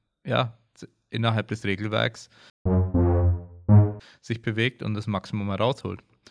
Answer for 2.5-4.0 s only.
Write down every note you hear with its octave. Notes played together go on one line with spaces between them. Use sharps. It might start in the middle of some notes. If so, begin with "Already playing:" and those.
F#2
F2
G#2